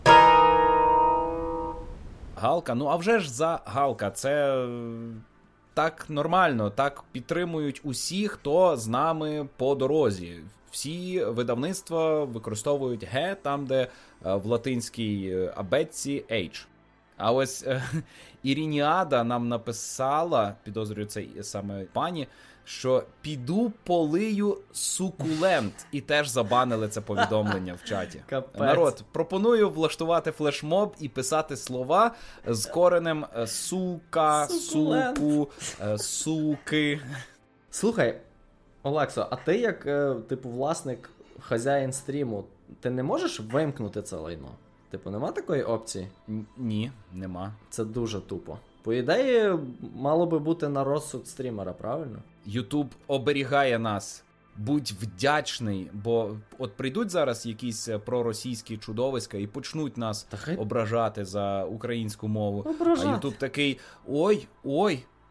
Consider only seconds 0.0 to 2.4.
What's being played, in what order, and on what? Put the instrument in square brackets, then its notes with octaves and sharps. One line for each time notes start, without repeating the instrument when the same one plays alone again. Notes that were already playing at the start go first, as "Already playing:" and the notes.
[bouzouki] E3 D#4 A#4